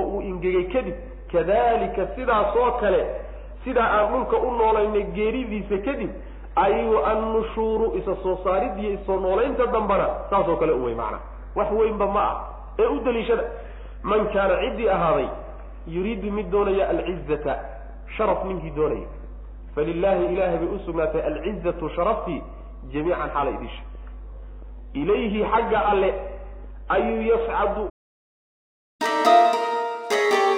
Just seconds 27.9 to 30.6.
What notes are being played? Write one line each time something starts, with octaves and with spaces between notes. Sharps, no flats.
D#4 A4 D5 E5
F4 A#4 E5 D#6
A#4
G#4 C#5 D#5 E5
G4 A4 C#6